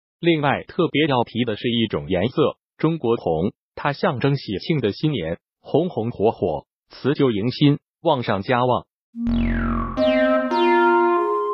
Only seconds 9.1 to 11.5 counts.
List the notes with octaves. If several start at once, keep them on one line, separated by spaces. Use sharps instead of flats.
A#3
F1
B3 C4 D#5
F4 A#5
G#4 C6